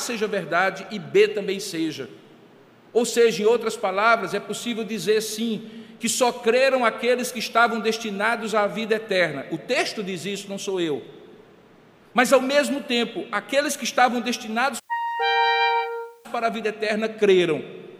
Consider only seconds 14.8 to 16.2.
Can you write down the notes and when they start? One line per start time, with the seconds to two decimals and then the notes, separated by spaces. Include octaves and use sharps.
14.91 A#5
15.20 A#4 G5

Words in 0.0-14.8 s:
seja verdade e B também seja. Ou seja, em outras palavras, é possível dizer sim, que só creram aqueles que estavam destinados à vida eterna. O texto diz isso, não sou eu. Mas ao mesmo tempo, aqueles que estavam destinados